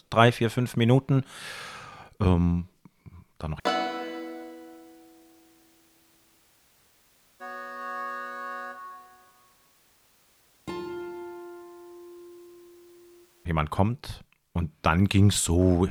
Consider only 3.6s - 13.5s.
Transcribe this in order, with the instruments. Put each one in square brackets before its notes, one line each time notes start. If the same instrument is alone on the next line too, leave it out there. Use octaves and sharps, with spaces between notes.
[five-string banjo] B3 E4 F#5
[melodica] B3 F#4 C#5
[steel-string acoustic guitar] F4 A5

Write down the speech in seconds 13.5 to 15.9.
jemand kommt. Und dann ging es so,